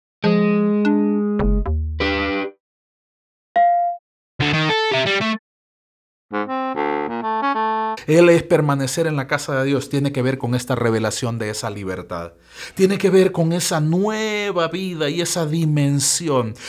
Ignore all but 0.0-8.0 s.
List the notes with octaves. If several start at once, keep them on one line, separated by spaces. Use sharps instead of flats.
F3 G#3
D4
F#1
D#2
D4 G4 B4
F5
D2 D3
D#3
A4
G4 E5
G3
A3
G#2
C4
D2
A#2
A3
C#4
A3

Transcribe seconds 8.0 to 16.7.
él es permanecer en la casa de Dios. Tiene que ver con esta revelación de esa libertad. Tiene que ver con esa nueva vida y esa dimensión